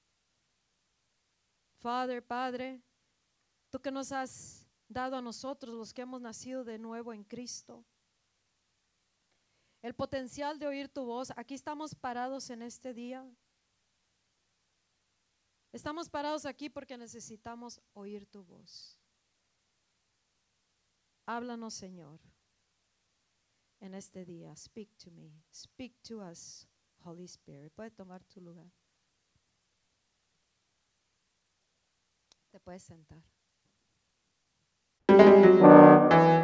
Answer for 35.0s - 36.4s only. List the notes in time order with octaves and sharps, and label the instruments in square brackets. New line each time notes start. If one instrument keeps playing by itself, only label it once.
[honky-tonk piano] G3
G#3
G3
F#3
[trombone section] D#3 F#3 B3 D4
[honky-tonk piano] E3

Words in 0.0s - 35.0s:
Father, Padre, tú que nos has dado a nosotros, los que hemos nacido de nuevo en Cristo, el potencial de oír tu voz. Aquí estamos parados en este día. Estamos parados aquí porque necesitamos oír tu voz. Háblanos, Señor, en este día. Speak to me. Speak to us, Holy Spirit. Puede tomar tu lugar. Te puedes sentar.